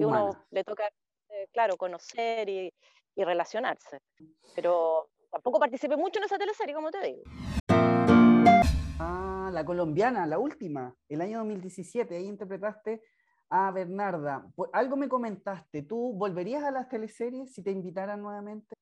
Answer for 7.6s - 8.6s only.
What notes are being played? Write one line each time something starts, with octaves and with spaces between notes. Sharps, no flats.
A#2 F3 C4 E5
D2 C3 F3 A#3 D4
E3 G3 F5